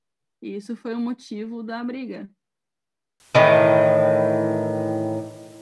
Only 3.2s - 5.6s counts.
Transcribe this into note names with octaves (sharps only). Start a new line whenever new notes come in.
A2 D#3 E3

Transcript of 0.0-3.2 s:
E isso foi o motivo da briga.